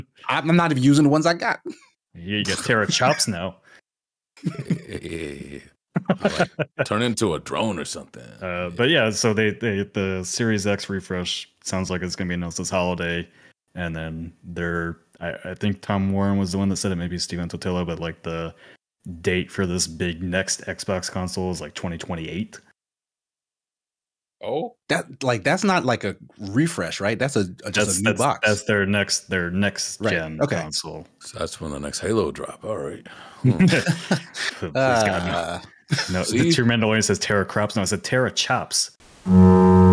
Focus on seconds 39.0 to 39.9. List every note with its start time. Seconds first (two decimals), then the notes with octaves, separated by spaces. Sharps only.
39.29 F#2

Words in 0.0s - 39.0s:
I'm I'm not even using the ones I got. Yeah, you get Terra chops now. Like, turn into a drone or something. Uh, but yeah, so they, they the Series X refresh sounds like it's going to be announced this holiday, and then they're I, I think Tom Warren was the one that said it, maybe Stephen Totilo, but like the date for this big next Xbox console is like 2028. oh, That like that's not like a refresh, right? That's a, a just That's a new that's, box. that's their next their next Right, gen okay. console. so that's when the next Halo drop. All right. Hmm. Please God, no. Uh, no, see? the True Mandalorian says Terra crops. No, it said Terra chops.